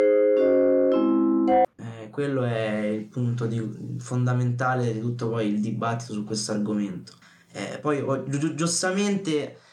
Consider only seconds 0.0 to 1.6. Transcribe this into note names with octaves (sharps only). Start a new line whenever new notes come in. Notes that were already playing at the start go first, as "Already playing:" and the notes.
Already playing: D#4 G#4 C5
C#4 F#4 C5 D#5
G#3 C4 E4
C5 F#5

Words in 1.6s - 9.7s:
Eh, quello è il punto di, fondamentale di tutto poi il dibattito su questo argomento. Eh, poi gi- giustamente